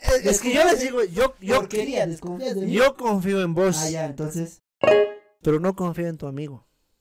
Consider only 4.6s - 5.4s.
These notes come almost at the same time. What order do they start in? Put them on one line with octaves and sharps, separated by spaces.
C#5 D#5 G#4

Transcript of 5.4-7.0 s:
pero no confío en tu amigo.